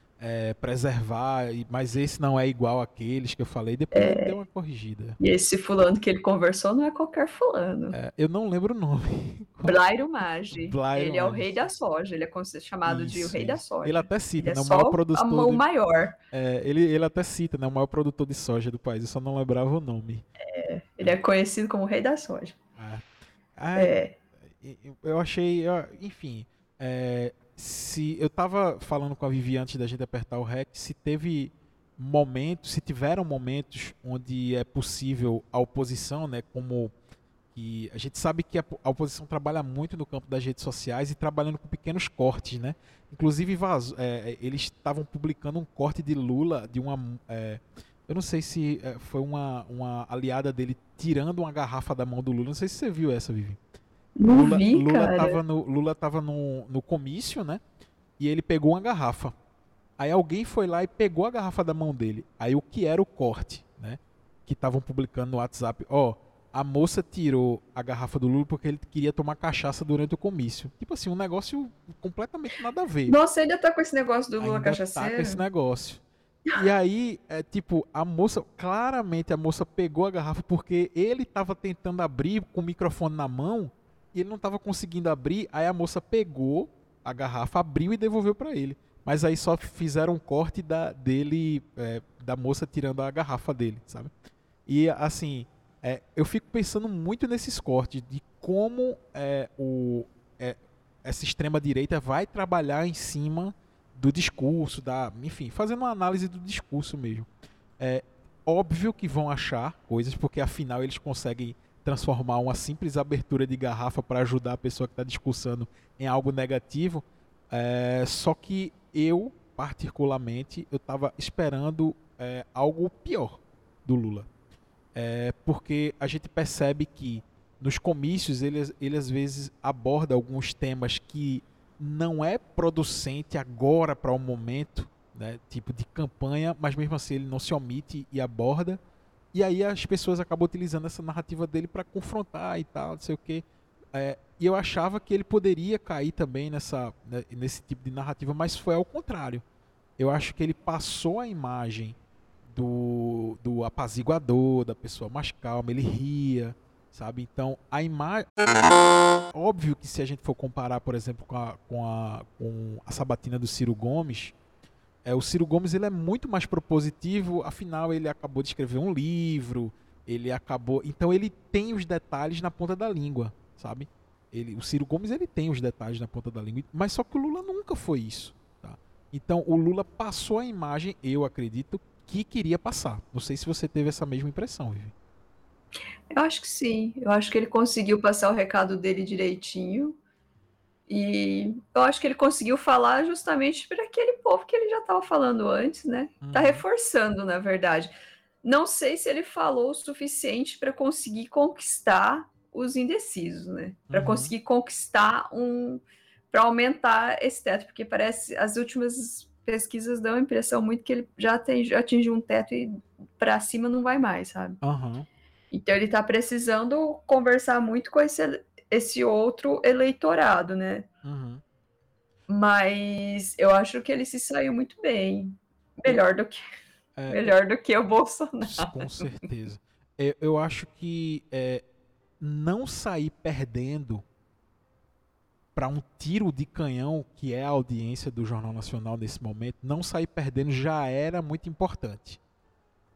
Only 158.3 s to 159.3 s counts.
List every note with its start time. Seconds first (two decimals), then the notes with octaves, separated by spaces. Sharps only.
158.38 G#3
158.46 A#2
158.54 A2
158.62 E2
158.70 F3